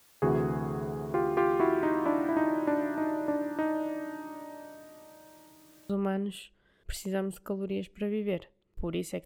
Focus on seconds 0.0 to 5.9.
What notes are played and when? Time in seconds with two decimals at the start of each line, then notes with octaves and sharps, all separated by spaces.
0.22 D2 C3 E3 F#4 G#4
1.14 F4 G4
1.37 F4 G4
1.60 E4 F#4
1.83 D#4
2.05 D4 E4
2.29 E4
2.37 D#4
2.67 D4
2.98 D#4
3.28 D4
3.59 D#4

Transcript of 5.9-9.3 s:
humanos precisamos de calorias para viver. Por isso é que